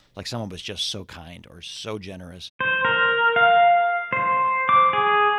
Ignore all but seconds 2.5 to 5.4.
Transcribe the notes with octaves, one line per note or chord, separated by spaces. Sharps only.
C5
A#4
F5
C5
D6
G#4